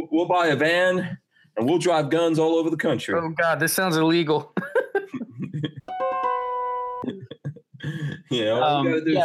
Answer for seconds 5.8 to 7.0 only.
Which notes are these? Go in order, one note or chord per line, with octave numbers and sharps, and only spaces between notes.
F#5
C5
C5
B4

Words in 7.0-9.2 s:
you know, all Um, we gotta do yeah.